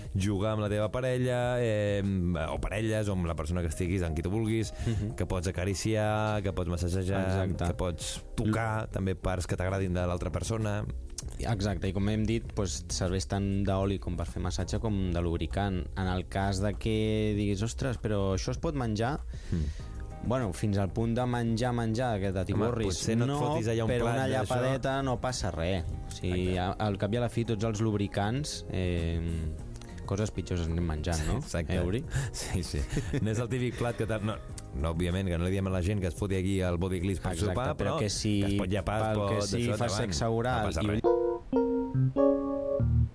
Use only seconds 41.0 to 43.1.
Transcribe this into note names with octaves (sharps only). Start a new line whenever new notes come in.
F4 A#4 B4
C4 A#4
C3
C#4 G#4 C#5 D5
D#2 A#2